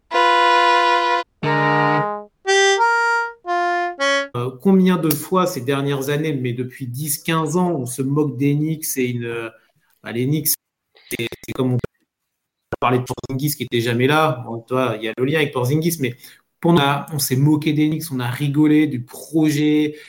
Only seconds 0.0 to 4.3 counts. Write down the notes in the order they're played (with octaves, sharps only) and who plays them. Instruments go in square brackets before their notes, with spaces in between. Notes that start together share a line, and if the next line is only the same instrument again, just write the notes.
[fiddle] F4 B4
[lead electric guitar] D3 [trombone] G#3 [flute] A#4
[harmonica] G4
A#4
F4
C#4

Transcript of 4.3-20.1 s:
Euh, combien de fois ces dernières années, mais depuis 10-15 ans, on se moque d'Enix et une. Bah, L'Enix, c'est comme on parlait de Porzingis qui n'était jamais là. toi, il y a le lien avec Porzingis, mais on, s'est moqué d'Enix, on a rigolé du projet.